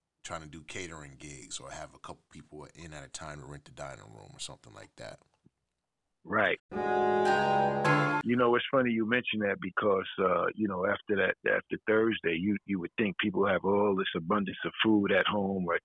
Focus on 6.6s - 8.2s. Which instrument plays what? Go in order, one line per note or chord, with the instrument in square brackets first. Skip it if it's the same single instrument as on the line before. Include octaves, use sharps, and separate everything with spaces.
[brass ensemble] A1 D4 F#4 [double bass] G#3
[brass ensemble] C#2 G2 [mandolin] G5 G#5 A#5
[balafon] D3 D4 [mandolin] F4 A4 C#5